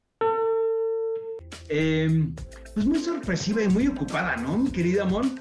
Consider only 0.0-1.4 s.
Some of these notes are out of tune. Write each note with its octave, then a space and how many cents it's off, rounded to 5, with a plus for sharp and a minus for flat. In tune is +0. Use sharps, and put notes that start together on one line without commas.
A4 +40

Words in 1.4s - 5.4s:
eh, pues muy sorpresiva y muy ocupada, ¿no, mi querida Mon?